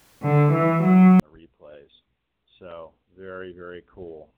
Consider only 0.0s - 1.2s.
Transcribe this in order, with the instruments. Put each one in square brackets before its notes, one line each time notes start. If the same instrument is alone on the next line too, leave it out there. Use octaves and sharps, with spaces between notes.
[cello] D3
E3
F#3